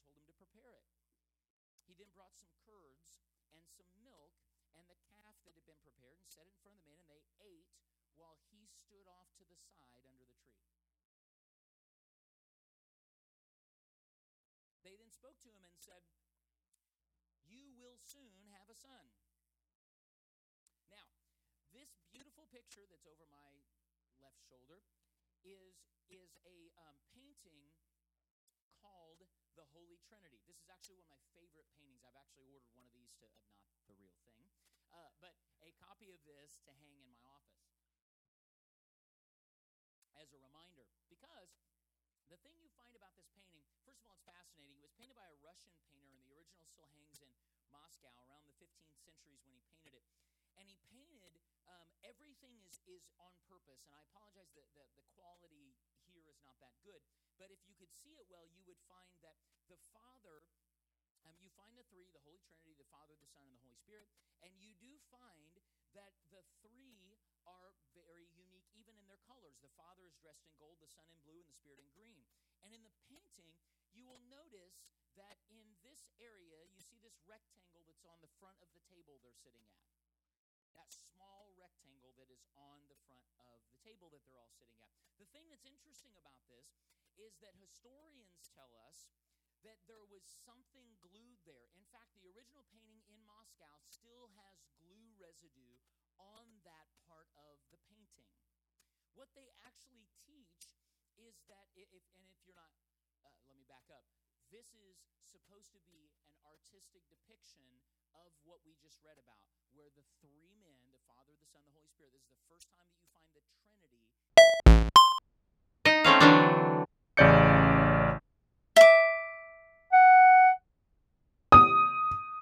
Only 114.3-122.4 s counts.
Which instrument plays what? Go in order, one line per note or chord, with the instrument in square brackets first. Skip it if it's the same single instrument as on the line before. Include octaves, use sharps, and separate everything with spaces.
[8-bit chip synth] E5
A1
C6
[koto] D#4 D#5
A3 C4 C#4 F5
D3 E3 F#3 A3 D4
[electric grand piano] A1 C#3 C#5 D5 G6 C#7
[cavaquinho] E5 D6
[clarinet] F#5
[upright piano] D#6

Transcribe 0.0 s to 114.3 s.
told him to prepare it. He then brought some curds and some milk and the calf that had been prepared and set it in front of the men, and they ate while he stood off to the side under the tree. They then spoke to him and said, You will soon have a son. Now, this beautiful picture that's over my left shoulder is, is a um, painting called the Holy Trinity. This is actually one of my favorite paintings. I've actually ordered one of these to, uh, not the real thing, uh, but a copy of this to hang in my office as a reminder. Because the thing you find about this painting, first of all, it's fascinating. It was painted by a Russian painter, and the original still hangs in Moscow around the 15th centuries when he painted it. And he painted Um, everything is, is on purpose, and I apologize that the, the quality here is not that good. But if you could see it well, you would find that the Father, um, you find the three, the Holy Trinity, the Father, the Son, and the Holy Spirit, and you do find that the three are very unique even in their colors. The Father is dressed in gold, the Son in blue, and the Spirit in green. And in the painting, you will notice that in this area, you see this rectangle that's on the front of the table they're sitting at that small rectangle that is on the front of the table that they're all sitting at. The thing that's interesting about this is that historians tell us that there was something glued there. In fact, the original painting in Moscow still has glue residue on that part of the painting. What they actually teach is that if and if you're not uh, let me back up. This is supposed to be an artistic depiction of what we just read about, where the three men, the Father, the Son, the Holy Spirit, this is the first time that you find the Trinity